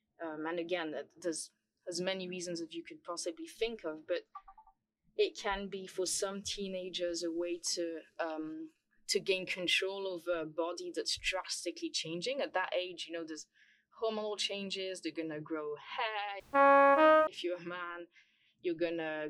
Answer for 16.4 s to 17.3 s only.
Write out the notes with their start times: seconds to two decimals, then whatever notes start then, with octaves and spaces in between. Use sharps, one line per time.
16.54 C#4
16.96 D#4